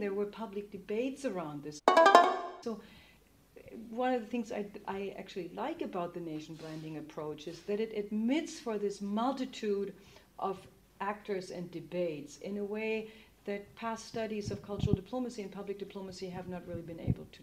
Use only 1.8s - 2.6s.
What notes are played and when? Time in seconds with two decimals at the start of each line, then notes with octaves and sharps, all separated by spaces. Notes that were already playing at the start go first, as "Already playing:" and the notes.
1.88 F#4
1.97 E4
2.06 G4
2.15 F4
2.24 F#4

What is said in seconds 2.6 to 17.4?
So one of the things I, I actually like about the nation blending approach is that it admits for this multitude of actors and debates in a way that past studies of cultural diplomacy and public diplomacy have not really been able to